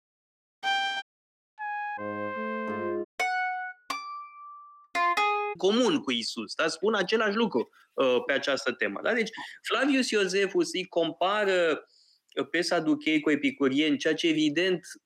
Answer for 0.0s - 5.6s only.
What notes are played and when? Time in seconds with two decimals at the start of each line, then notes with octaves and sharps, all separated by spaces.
0.64 G5
1.60 G#5
1.99 G#2 C5
2.37 A3
2.67 G#2 F4
3.20 F#5
3.90 D6
4.95 F4
5.17 G#4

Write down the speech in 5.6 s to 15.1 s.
comun cu Isus. Da? Spun același lucru uh, pe această temă. Da? Deci Flavius Iosefus îi compară pe saduchei cu epicurieni, ceea ce evident